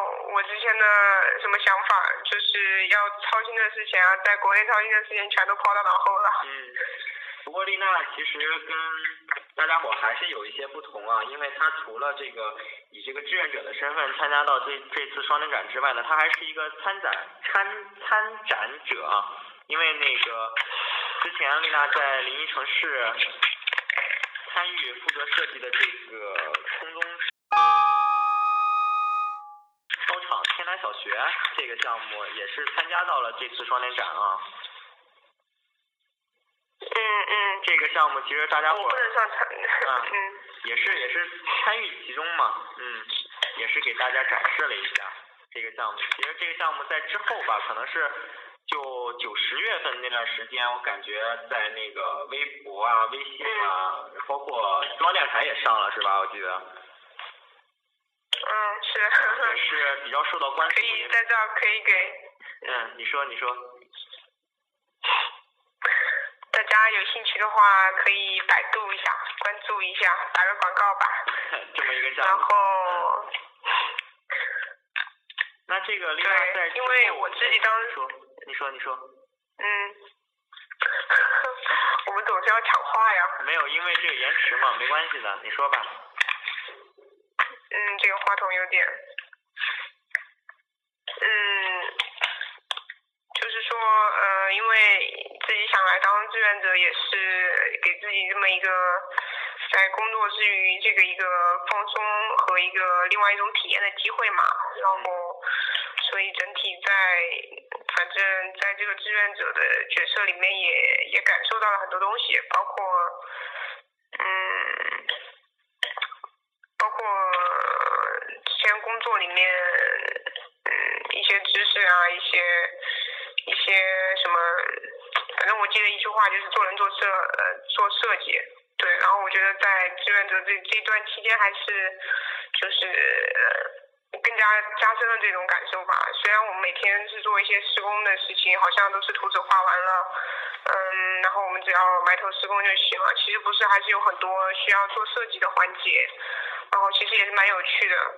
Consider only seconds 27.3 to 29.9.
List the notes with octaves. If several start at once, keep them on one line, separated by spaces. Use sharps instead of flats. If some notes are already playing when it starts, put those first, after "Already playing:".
G#5 D6 D#6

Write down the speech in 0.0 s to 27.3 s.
我之前的什么想法，就是要操心的事情啊，在国内操心的事情全都抛到脑后了。嗯，不过丽娜其实跟大家伙还是有一些不同啊，因为她除了这个以这个志愿者的身份参加到这这次双年展之外呢，她还是一个参展参参展者啊。因为那个之前丽娜在临沂城市参与负责设计的这个空